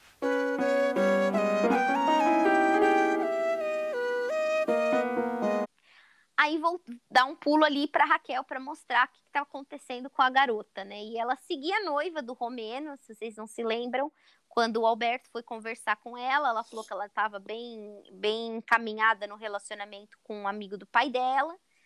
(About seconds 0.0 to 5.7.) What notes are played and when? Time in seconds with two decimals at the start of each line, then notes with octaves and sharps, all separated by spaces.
0.22 C#4 B4
0.58 B3 C#5
0.96 G3 C#5
1.33 G#3 D#5 E5
1.63 A#3
1.70 B3 G#5
1.75 G5
1.88 C#4
1.95 A#5
2.08 D#4
2.20 G#5
2.26 E4
2.45 G4 G5
2.74 G#4
2.82 G4 G5
3.19 G5
3.23 E5
3.56 E5
3.61 D#5
3.93 B4
4.30 D#5
4.67 A#3 D#5
4.92 B3
5.17 A#3
5.42 G#3 D#5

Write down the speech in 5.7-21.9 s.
Aí vou dar um pulo ali para Raquel para mostrar o que estava acontecendo com a garota, né? E ela seguia a noiva do Romeno, se vocês não se lembram, quando o Alberto foi conversar com ela, ela falou que ela estava bem, bem encaminhada no relacionamento com um amigo do pai dela,